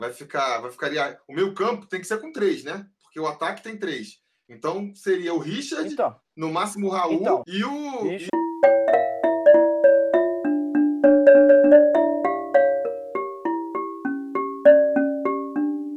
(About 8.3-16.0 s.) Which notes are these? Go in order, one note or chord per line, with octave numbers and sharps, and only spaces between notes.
E4
C#5 G5
E5
A#4 F5
E4 E5
D5
E4
C#5
F4 E5
D4
D4
D4 C#5
C#5
D4
C#5
D4
D5
E4 E5
G4 F5
C#5 F5
A#4
G4
E4
G4
C#4
G4
C#4 D5
C#4
G4
D4